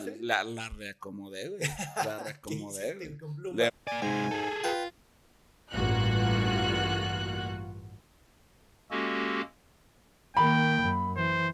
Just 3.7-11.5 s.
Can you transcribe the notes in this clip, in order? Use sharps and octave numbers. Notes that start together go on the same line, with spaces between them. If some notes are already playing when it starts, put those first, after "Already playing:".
A#3 D5 G#5
G#2 C3 G#3 G#5
G#4 A4
F4 B4 G5
A1 G2 A#3 F4 F#4 F#6
G#3 A#3 C#4 F#4 G4 A4
D#3 A#3 G5 B5
F#2
E3 C5